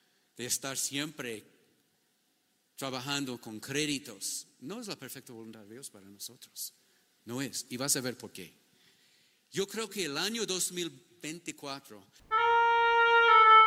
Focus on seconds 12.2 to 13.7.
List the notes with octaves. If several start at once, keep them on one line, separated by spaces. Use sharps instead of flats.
A4
A#4
A4
A4